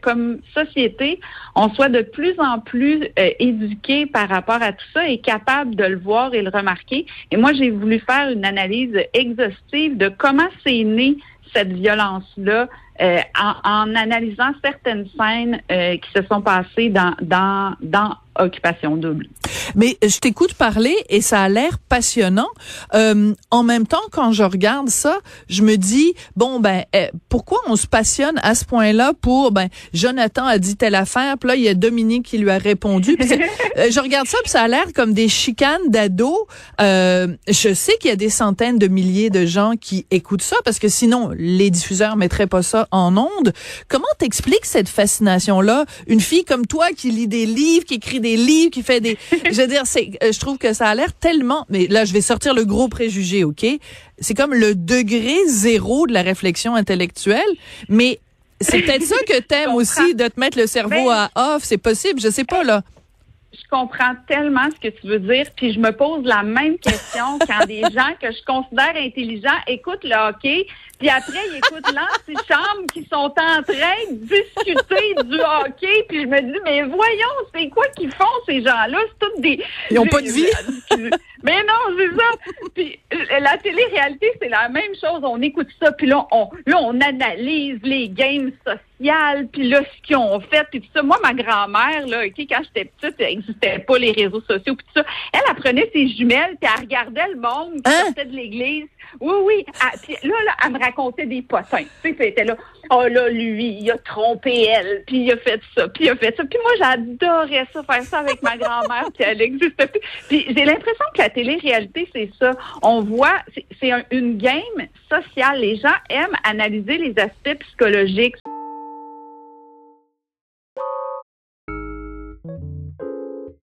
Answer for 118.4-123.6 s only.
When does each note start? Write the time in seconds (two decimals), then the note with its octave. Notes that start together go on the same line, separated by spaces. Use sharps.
118.45 D4 A#4 A5
120.77 C5 C#5 A5 B5 C#6 D#6
121.68 G#1 D#4 G#4 E6 F6 C#7
122.45 E3 C#5
122.57 F2 D3
123.00 C#4 F4 G#4 A4 B4 C5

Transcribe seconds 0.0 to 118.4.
comme société on soit de plus en plus éduqué par rapport à tout ça et capable de le voir et le remarquer. Et moi, j'ai voulu faire une analyse exhaustive de comment c'est né cette violence-là euh, en, analysant certaines scènes euh, qui se sont passées dans, dans, dans Occupation Double. Mais je t'écoute parler et ça a l'air passionnant. Euh, en même temps, quand je regarde ça, je me dis bon ben eh, pourquoi on se passionne à ce point-là pour ben Jonathan a dit telle affaire, puis là il y a Dominique qui lui a répondu. Euh, je regarde ça, puis ça a l'air comme des chicanes d'ados. Euh, je sais qu'il y a des centaines de milliers de gens qui écoutent ça parce que sinon les diffuseurs mettraient pas ça en ondes. Comment t'expliques cette fascination-là? Une fille comme toi qui lit des livres, qui écrit des livres, qui fait des je veux dire, c'est, euh, je trouve que ça a l'air tellement, mais là, je vais sortir le gros préjugé, OK? C'est comme le degré zéro de la réflexion intellectuelle, mais c'est peut-être ça que t'aimes aussi, de te mettre le cerveau à off. C'est possible, je sais pas, là. Je comprends tellement ce que tu veux dire, puis je me pose la même question quand des gens que je considère intelligents écoutent le hockey, puis après ils écoutent l'antichambre qui sont en train de discuter du hockey, puis je me dis mais voyons, c'est quoi qu'ils font ces gens-là? C'est toutes des Ils ont pas de vie. mais non, c'est ça. Puis la télé-réalité, c'est la même chose. On écoute ça, puis là on là on analyse les games sociales, puis là ce qu'ils ont fait, puis tout ça. Moi, ma grand-mère là, ok, quand j'étais petite, il n'existait pas les réseaux sociaux, puis tout ça. Elle apprenait ses jumelles, puis elle regardait le monde qui Hein? sortait de l'église. Oui, oui. Elle- puis là, là, elle me racontait des potins. Tu sais, c'était là. Oh là, lui, il a trompé elle, puis il a fait ça, puis il a fait ça. Puis moi, j'adorais ça, faire ça avec ma grand-mère, puis elle n'existait plus. Puis j'ai l'impression que la télé-réalité, c'est ça. On voit, c'est- c'est un- une game sociale. Les gens aiment analyser les aspects psychologiques,